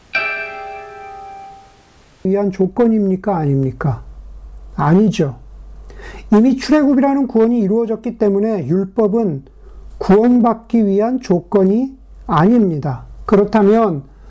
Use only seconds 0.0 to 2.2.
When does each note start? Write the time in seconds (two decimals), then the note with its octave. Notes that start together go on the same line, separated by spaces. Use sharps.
0.15 G4 G#4 D5 E5 G5